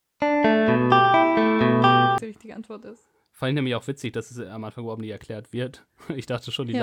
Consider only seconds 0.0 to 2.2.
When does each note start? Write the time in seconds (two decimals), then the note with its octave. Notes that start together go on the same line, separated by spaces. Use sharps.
0.22 D4
0.44 A3
0.68 B2
0.92 G4
1.14 E4
1.37 A3
1.61 B2
1.84 G4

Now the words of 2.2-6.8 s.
die richtige Antwort ist. Fand ich nämlich auch witzig, dass es am Anfang überhaupt nicht erklärt wird. Ich dachte schon, die Ja.